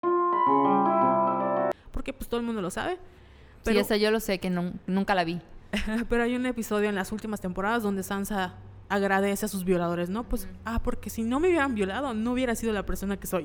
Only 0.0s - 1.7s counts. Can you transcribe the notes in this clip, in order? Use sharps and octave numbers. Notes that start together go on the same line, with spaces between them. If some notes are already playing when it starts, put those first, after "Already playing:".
F4
B5
C#3
G3
E4
C3
E5
D5
F#4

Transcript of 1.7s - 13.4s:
porque pues todo el mundo lo sabe. Pero, sí, esa yo lo sé, que nunca la vi. pero hay un episodio en las últimas temporadas donde Sansa agradece a sus violadores, ¿no? Pues, ah, porque si no me hubieran violado, no hubiera sido la persona que soy.